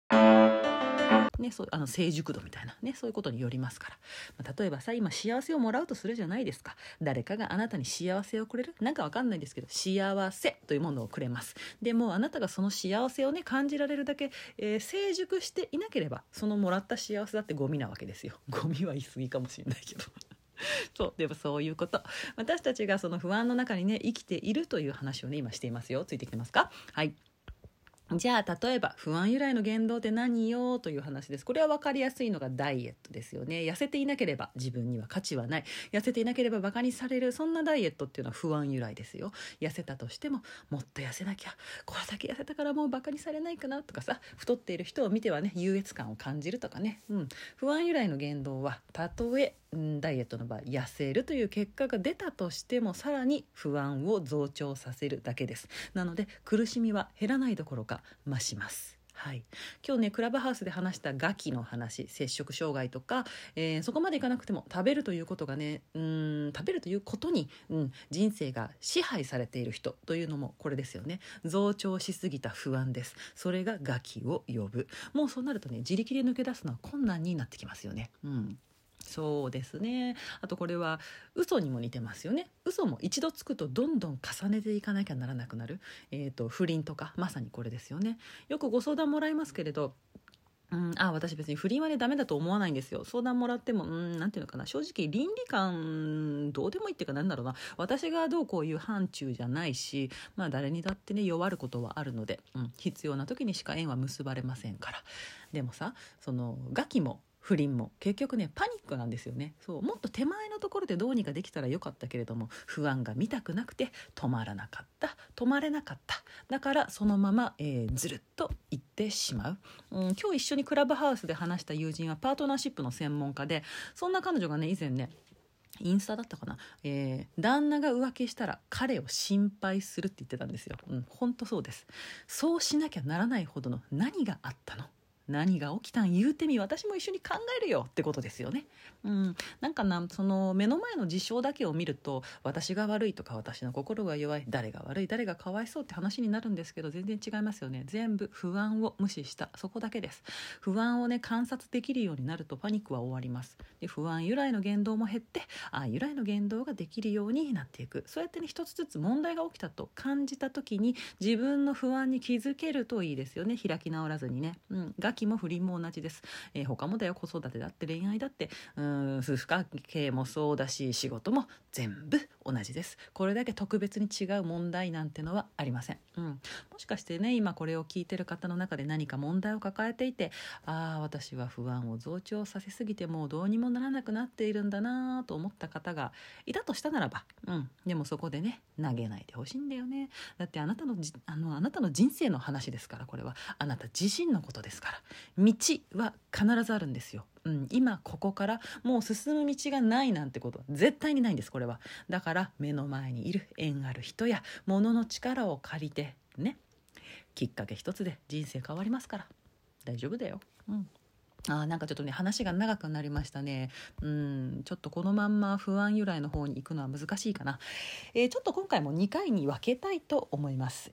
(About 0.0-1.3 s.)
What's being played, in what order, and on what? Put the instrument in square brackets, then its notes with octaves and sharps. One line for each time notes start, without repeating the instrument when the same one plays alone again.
[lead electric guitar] A2 [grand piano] E4
[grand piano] D4
C4
D4
[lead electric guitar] A2